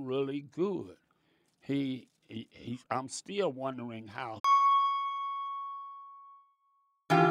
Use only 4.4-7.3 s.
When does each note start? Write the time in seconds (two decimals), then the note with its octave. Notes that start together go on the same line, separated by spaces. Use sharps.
4.44 C#6
7.10 E3 F4 G4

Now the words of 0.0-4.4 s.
really good. He, he, he, I'm still wondering how